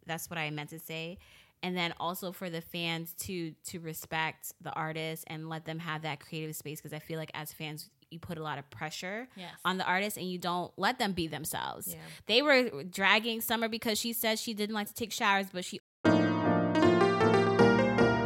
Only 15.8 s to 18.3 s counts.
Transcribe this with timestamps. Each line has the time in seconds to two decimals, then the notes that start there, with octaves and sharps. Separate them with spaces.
16.05 A2 F3 A#3 D4 D#4
16.43 A2 F3 A#3 D4
16.75 D#4
16.82 A2 F3 A#3 F4
17.01 G4
17.20 A2 F3 A#3 A4
17.34 G4
17.47 G4
17.59 C2 A#2 G3 A#3 A#4
17.79 C5
17.98 C2 A#2 G3 A#3 A#4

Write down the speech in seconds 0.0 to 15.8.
That's what I meant to say. And then also for the fans to to respect the artist and let them have that creative space because I feel like as fans you put a lot of pressure Yes. on the artist and you don't let them be themselves. Yeah. They were dragging Summer because she said she didn't like to take showers, but she